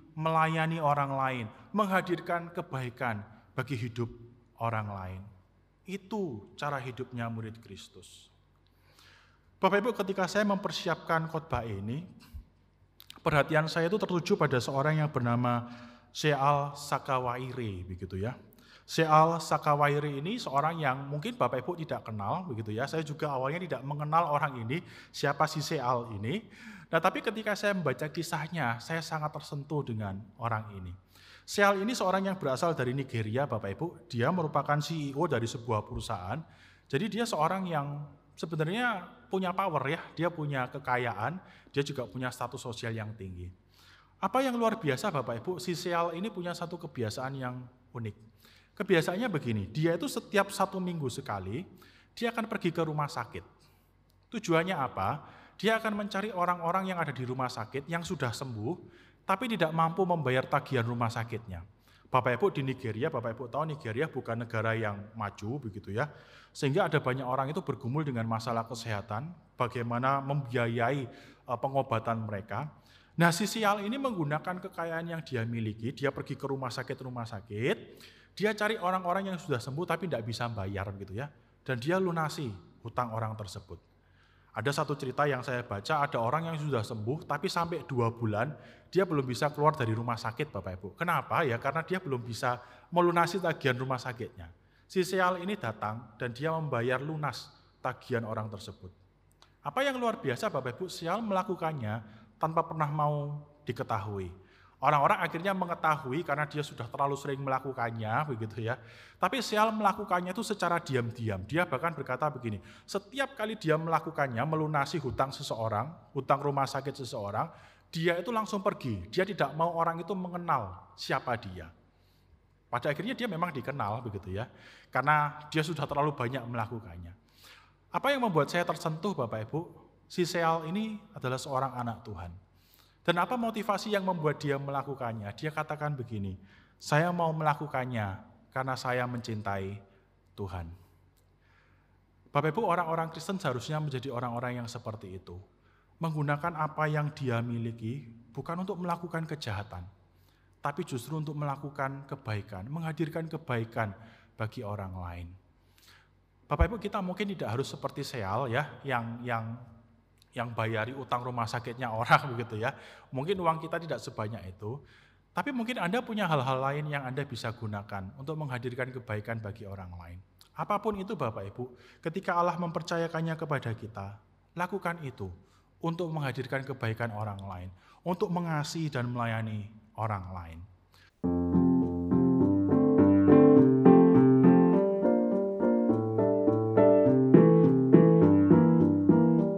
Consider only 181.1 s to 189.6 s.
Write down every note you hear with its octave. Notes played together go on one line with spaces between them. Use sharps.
F2
C3 F3 C4
F2
C3 F3 C4
G2
D3 A3 C4
G2
D3 A3 C4
C3
F3 A3 C4 G4
C3
F3 A3 C4 G4
G3
A#3 D4 F4 C5
G3
A#3 D4 F4 C5
A2
G3 D4 A4 E5
A2
G3 D4 A4 E5
C3
E3 A3
C3
E3 A3
G2
E3 A#3 E4
G2
E3 A#3 E4
G3